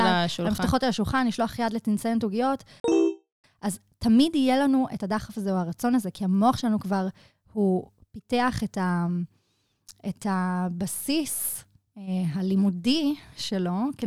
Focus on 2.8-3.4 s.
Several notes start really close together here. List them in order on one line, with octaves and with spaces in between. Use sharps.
A#4 E4 G4